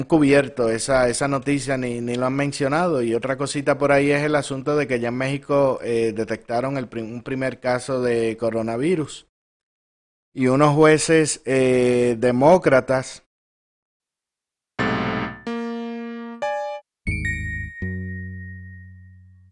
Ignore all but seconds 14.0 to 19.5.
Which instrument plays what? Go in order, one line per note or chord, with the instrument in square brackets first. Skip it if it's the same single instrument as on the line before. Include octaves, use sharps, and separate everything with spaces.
[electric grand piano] B1 G#2 C3 A3 A6
A#3
D5 G#5
[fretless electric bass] G1 D#2 G#2 [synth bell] C#7 D7
[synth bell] A#6
[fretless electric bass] F#2